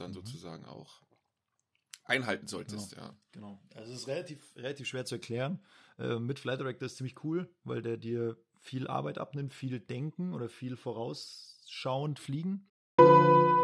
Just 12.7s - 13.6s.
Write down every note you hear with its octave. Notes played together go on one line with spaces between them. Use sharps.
D3 F3 B4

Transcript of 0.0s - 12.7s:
dann sozusagen auch einhalten solltest, ja. Genau. Also es ist relativ, relativ schwer zu erklären. Äh, mit Flight Director ist ziemlich cool, weil der dir viel Arbeit abnimmt, viel denken oder viel vorausschauend fliegen.